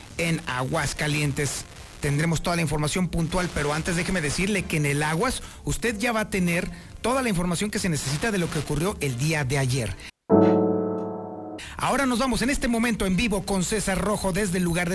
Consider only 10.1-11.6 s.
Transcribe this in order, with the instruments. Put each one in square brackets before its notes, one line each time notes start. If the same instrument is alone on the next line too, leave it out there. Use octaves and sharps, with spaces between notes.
[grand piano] G#2 F#3 A3 E4